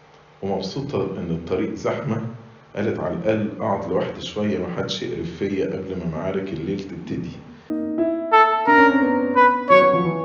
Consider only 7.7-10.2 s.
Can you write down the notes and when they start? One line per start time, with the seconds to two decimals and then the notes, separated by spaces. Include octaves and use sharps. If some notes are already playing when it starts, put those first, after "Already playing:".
Already playing: A#3 D#4
7.98 E4
8.32 A4
8.67 D4 A#4
8.78 C#4
8.90 C4
9.02 B3
9.36 B4
9.70 F#3 C#5
9.82 F#3
9.93 F3
10.05 E3